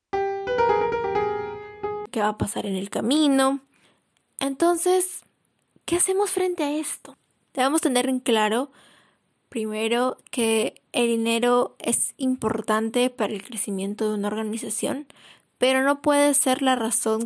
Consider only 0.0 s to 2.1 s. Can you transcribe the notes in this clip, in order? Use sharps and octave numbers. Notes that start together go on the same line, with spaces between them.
G4
B4
A#4
G#4
A#4
A#4
G4
G#4
G#4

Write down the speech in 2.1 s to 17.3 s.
qué va a pasar en el camino. Entonces, ¿qué hacemos frente a esto? Debemos tener en claro, primero, que el dinero es importante para el crecimiento de una organización, pero no puede ser la razón